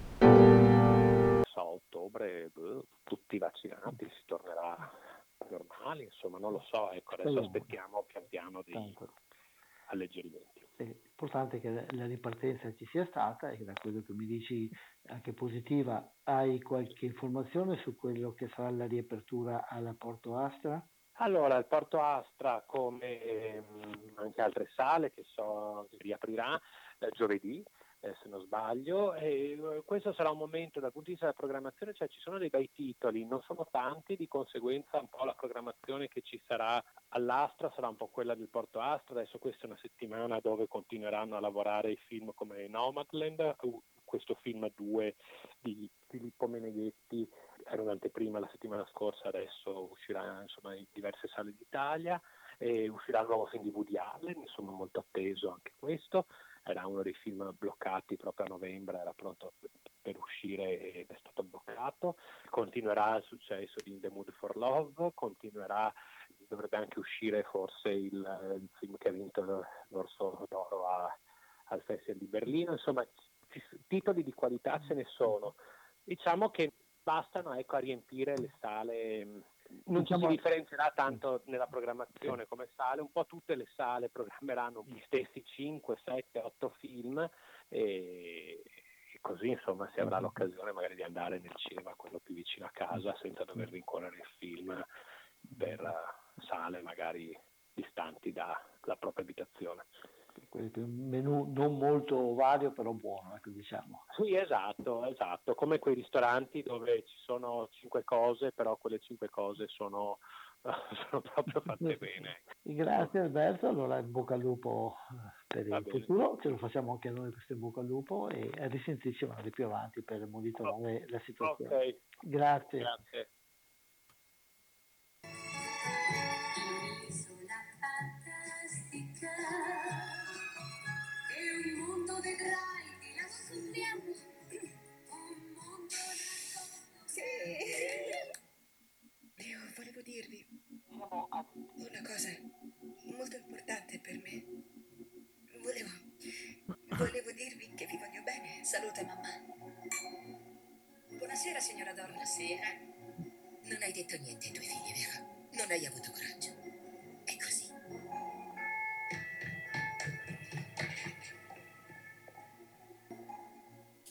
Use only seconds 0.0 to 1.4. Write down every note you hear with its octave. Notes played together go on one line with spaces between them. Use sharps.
A#2 G3 B3 G4 A4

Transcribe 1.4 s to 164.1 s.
so, a ottobre boh, tutti vaccinati si tornerà normali, insomma, non lo so, ecco, adesso aspettiamo pian piano dei alleggerimenti. L'importante è che la ripartenza ci sia stata e da quello che mi dici anche positiva, hai qualche informazione su quello che sarà la riapertura alla Porto Astra? Allora, il Porto Astra, come ehm, anche altre sale che so riaprirà eh, giovedì, eh, se non sbaglio, e eh, questo sarà un momento dal punto di vista della programmazione, cioè ci sono dei bei titoli, non sono tanti, di conseguenza un po' la programmazione che ci sarà all'Astra sarà un po' quella del Porto Astra, adesso questa è una settimana dove continueranno a lavorare i film come Nomadland, questo film 2 di Filippo Meneghetti era un'anteprima la settimana scorsa, adesso uscirà insomma, in diverse sale d'Italia e uscirà il nuovo film di Woody Allen, insomma molto atteso anche questo, era uno dei film bloccati proprio a novembre, era pronto per uscire ed è stato bloccato, continuerà il successo di In the Mood for Love, continuerà, dovrebbe anche uscire forse il, il film che ha vinto l'Orso d'Oro a, al Festival di Berlino, insomma titoli di qualità ce ne sono, diciamo che bastano ecco, a riempire le sale. Non diciamo... ci si differenzierà tanto nella programmazione come sale, un po' tutte le sale programmeranno gli stessi 5, 7, 8 film e, e così insomma si avrà l'occasione magari di andare nel cinema, quello più vicino a casa, senza dover rincorrere il film per sale magari distanti dalla propria abitazione un menù non molto vario però buono, ecco, diciamo. Sì, esatto, esatto, come quei ristoranti dove ci sono cinque cose, però quelle cinque cose sono, sono proprio fatte bene. Grazie Alberto, allora in bocca al lupo per Va il bene. futuro, ce lo facciamo anche noi questo in bocca al lupo e risentirci magari più avanti per monitorare la situazione. Okay. Grazie. Grazie. Io volevo dirvi una cosa molto importante per me. Volevo, volevo dirvi che vi voglio bene. Salute, mamma. Buonasera, signora Dora. Buonasera. Non hai detto niente ai tuoi figli, vero? Non hai avuto coraggio.